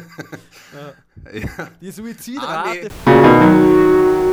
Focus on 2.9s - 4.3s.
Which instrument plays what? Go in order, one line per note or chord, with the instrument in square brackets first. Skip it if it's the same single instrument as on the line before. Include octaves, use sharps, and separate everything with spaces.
[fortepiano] A#2 C#3 [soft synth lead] F#4
[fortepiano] B2 D#3
D#3 F#3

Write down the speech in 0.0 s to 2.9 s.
Ja. ja. Die Suizidrate Ah, nee.